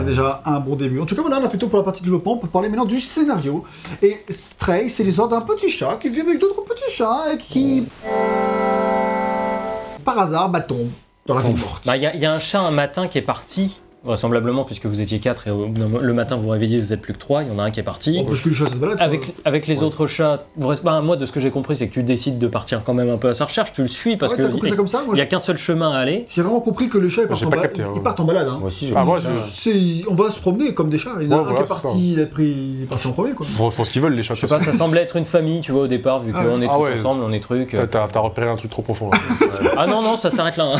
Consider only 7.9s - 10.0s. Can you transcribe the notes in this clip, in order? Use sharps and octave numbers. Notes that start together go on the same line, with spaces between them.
G3 A3 C4 A4 E5